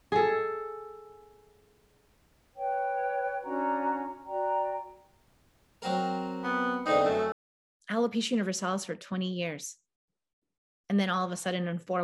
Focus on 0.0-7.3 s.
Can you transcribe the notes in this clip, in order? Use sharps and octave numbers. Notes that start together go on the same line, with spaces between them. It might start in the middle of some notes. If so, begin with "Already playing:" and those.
G#4 A4
B4 C#5 G5
C#4 D4 F#4 A#5
F#4 D5 G5 A#5
F#3 C4 A#4
B3
E2 D3 C4 D#4
F#2 A3